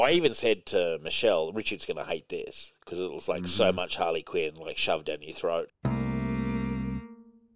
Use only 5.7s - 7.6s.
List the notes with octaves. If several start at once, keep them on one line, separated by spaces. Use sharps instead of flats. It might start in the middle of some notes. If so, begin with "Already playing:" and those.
C2 A3 A#3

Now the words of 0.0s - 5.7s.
I even said to Michelle, Richard's going to hate this because it was like so much Harley Quinn like shoved down your throat.